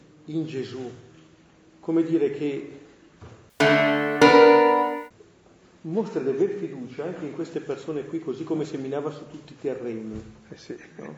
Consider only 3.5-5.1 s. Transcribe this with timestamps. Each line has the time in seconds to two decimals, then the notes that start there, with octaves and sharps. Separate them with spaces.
3.60 D3 A3
4.21 B3 D4 A#4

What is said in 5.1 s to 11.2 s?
mostra di aver fiducia anche in queste persone qui, così come seminava su tutti i terreni. Eh sì. no?